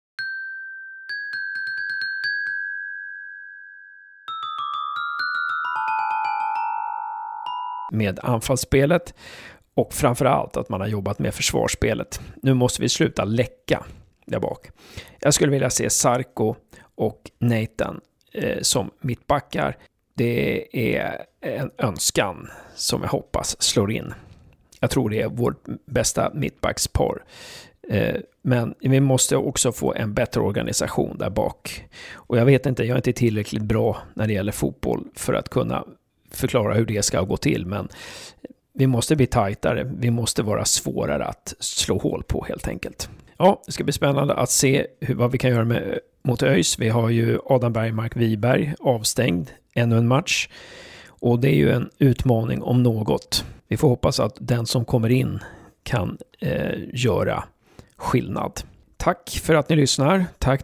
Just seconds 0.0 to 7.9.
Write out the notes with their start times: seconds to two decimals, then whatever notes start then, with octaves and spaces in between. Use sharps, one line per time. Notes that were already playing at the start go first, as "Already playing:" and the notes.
0.19 G6
1.09 G#6
1.33 G6
1.55 G6
1.67 G6
1.78 G#6
1.90 G6
2.01 G6
2.24 G#6
2.47 G6
4.28 E6
4.43 D#6
4.58 D6
4.74 D#6
4.96 F6
5.19 F#6
5.35 F6
5.49 E6
5.65 B5
5.76 A5
5.88 A5
5.99 G#5
6.11 A5
6.25 G#5
6.40 A5
6.55 A#5
7.46 B5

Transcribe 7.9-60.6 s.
med anfallsspelet och framförallt att man har jobbat med försvarsspelet. Nu måste vi sluta läcka där bak. Jag skulle vilja se Sarko och Nathan eh, som mittbackar. Det är en önskan som jag hoppas slår in. Jag tror det är vårt bästa mittbackspar. Eh, men vi måste också få en bättre organisation där bak. Och jag vet inte, jag är inte tillräckligt bra när det gäller fotboll för att kunna förklara hur det ska gå till. Men vi måste bli tajtare, vi måste vara svårare att slå hål på helt enkelt. Ja, det ska bli spännande att se hur, vad vi kan göra med, mot ÖIS. Vi har ju Adam Bergmark Wiberg avstängd ännu en match. Och det är ju en utmaning om något. Vi får hoppas att den som kommer in kan eh, göra skillnad. Tack för att ni lyssnar. Tack